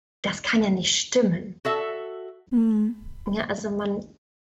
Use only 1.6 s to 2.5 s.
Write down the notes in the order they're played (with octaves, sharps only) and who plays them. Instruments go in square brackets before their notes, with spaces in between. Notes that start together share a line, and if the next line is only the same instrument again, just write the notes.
[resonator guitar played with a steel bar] F#4 A4 E5